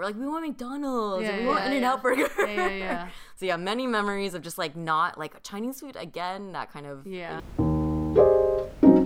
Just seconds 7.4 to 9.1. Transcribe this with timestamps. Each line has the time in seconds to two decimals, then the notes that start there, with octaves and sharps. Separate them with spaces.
7.59 D#2
8.16 G4 G#4 C5 D5 D#5
8.83 F#3 C4 C#4 D#4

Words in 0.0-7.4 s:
We're like, we want McDonald's, Yeah, we yeah, want yeah, In-N-Out Burger. Yeah, yeah, yeah. So yeah, many memories of just like not like Chinese food again. That kind of Yeah.